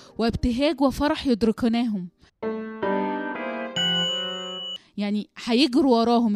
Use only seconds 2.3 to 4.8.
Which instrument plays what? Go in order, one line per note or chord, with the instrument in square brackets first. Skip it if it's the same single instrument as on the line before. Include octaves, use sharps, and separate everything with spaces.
[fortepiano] A3
[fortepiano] G3 [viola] B3 D4 [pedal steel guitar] D#4
[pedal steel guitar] A#3 E4 G#4 [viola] C5
[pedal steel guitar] F3 G4 F#5 [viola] C5 [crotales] F#7
[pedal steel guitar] F#3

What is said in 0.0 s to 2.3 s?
وابتهاج وفرح يدركناهم.